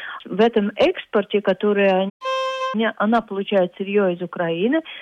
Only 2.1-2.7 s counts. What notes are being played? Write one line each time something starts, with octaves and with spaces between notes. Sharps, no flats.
C5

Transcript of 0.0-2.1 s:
В этом экспорте, который